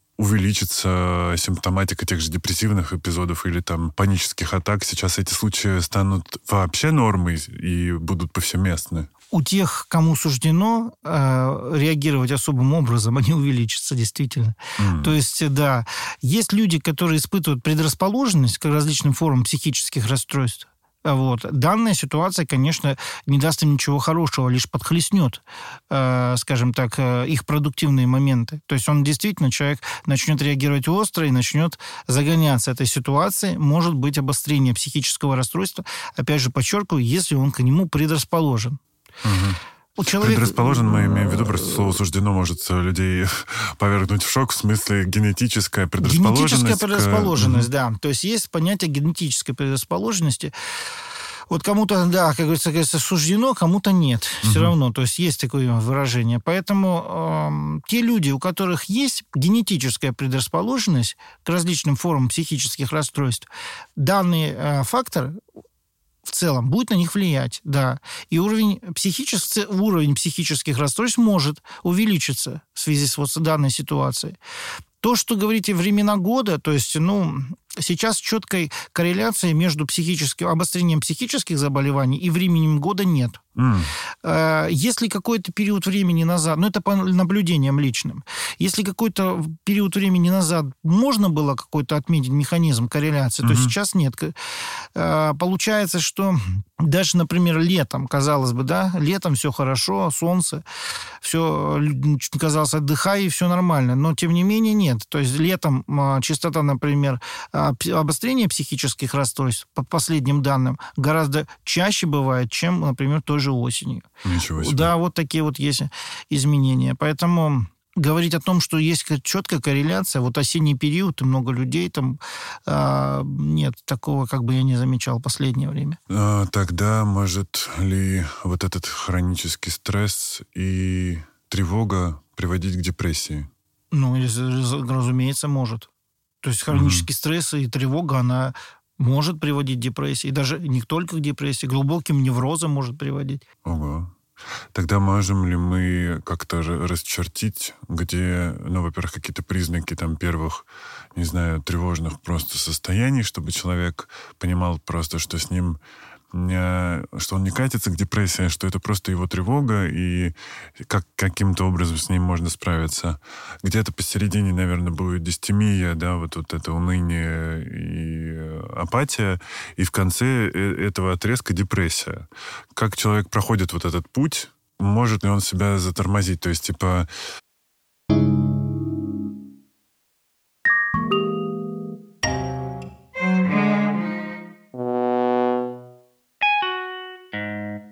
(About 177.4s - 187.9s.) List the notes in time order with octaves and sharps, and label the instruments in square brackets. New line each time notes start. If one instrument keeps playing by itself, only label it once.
[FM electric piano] G2 C#3 G#3 C#4 D#4 E4
[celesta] D6 G#6 A#6
[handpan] E3 G#3 A#3 [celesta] C#6
[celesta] G4 D#6 F7
[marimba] D#2 C4 D#5 [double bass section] C3 F#3 [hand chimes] F5 G#5 [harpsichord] A#5
[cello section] F#3 C5
D3 G#3
F3 D#4
[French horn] B2
[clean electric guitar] G#5
F#4
G#2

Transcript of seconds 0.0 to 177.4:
увеличится симптоматика тех же депрессивных эпизодов или там панических атак. Сейчас эти случаи станут вообще нормой и будут повсеместны. У тех, кому суждено э, реагировать особым образом, они увеличатся действительно. Mm. То есть, да, есть люди, которые испытывают предрасположенность к различным формам психических расстройств. Вот. Данная ситуация, конечно, не даст им ничего хорошего, лишь подхлестнет, э, скажем так, э, их продуктивные моменты. То есть он действительно, человек начнет реагировать остро и начнет загоняться этой ситуации. Может быть обострение психического расстройства, опять же, подчеркиваю, если он к нему предрасположен. Угу у человека... Предрасположен, мы имеем в виду, просто слово суждено может людей повергнуть в шок, в смысле генетическая предрасположенность. Генетическая предрасположенность, к... да. То есть есть понятие генетической предрасположенности. Вот кому-то, да, как говорится, говорится суждено, кому-то нет. Все угу. равно. То есть есть такое выражение. Поэтому э, те люди, у которых есть генетическая предрасположенность к различным формам психических расстройств, данный э, фактор в целом будет на них влиять, да. И уровень, психических, уровень психических расстройств может увеличиться в связи с вот данной ситуацией. То, что говорите времена года, то есть, ну, сейчас четкой корреляции между психическим, обострением психических заболеваний и временем года нет. Mm. Если какой-то период времени назад, ну это по наблюдениям личным, если какой-то период времени назад можно было какой-то отметить механизм корреляции, mm-hmm. то сейчас нет. Э, получается, что даже, например, летом, казалось бы, да, летом все хорошо, солнце, все, казалось, отдыхай, и все нормально, но тем не менее нет. То есть летом а, частота, например, а, обострения психических расстройств, по последним данным, гораздо чаще бывает, чем, например, той же осенью. Ничего себе. Да, вот такие вот есть изменения. Поэтому говорить о том, что есть четкая корреляция, вот осенний период и много людей там, э, нет, такого как бы я не замечал в последнее время. А, тогда может ли вот этот хронический стресс и тревога приводить к депрессии? Ну, разумеется, может. То есть хронический mm-hmm. стресс и тревога, она может приводить к депрессии. И даже не только к депрессии, глубоким неврозом может приводить. Ого. Тогда можем ли мы как-то расчертить, где, ну, во-первых, какие-то признаки там первых, не знаю, тревожных просто состояний, чтобы человек понимал просто, что с ним что он не катится к депрессии, что это просто его тревога, и как, каким-то образом с ним можно справиться. Где-то посередине, наверное, будет дистемия, да, вот, вот это уныние и апатия, и в конце э, этого отрезка депрессия. Как человек проходит вот этот путь, может ли он себя затормозить? То есть, типа,